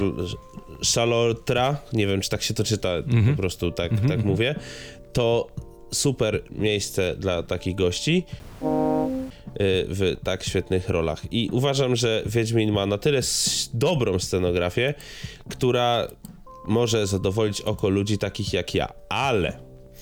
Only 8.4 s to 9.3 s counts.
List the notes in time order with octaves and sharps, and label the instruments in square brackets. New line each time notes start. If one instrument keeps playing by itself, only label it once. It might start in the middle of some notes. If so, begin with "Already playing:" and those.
[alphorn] D#3 [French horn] C4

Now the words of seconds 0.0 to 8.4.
Charl- Chalotra, nie wiem czy tak się to czyta, po prostu tak, tak mówię, to super miejsce dla takich gości